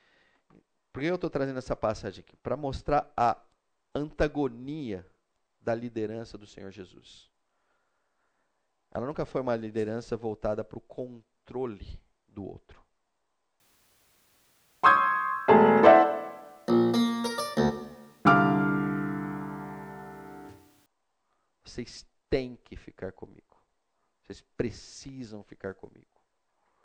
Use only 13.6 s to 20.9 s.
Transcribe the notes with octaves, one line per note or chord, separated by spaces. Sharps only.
C6 C#6 D#6 E6 G6 G#6
E1 A3 G#4 A5
E4 A4 C5 D5 E5 F#5
A#1
A#3
A#4
D5
D2
C2 D3 F5 D6 F6